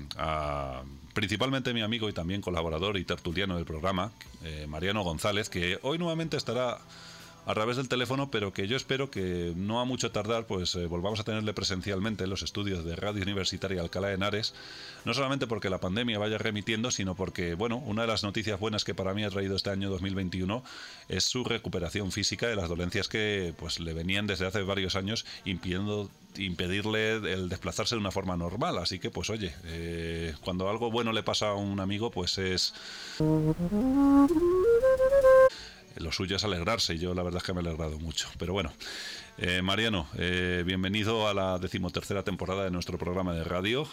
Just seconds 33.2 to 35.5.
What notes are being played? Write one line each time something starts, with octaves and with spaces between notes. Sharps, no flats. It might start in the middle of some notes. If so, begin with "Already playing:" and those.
Already playing: D#3
F3
G#3
C4
C#4
F4
D#4
F4
F#4
A#4
C5
C5
C#5
C5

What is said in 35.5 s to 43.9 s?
lo suyo es alegrarse y yo la verdad es que me he alegrado mucho. Pero bueno, eh, Mariano, eh, bienvenido a la decimotercera temporada de nuestro programa de radio.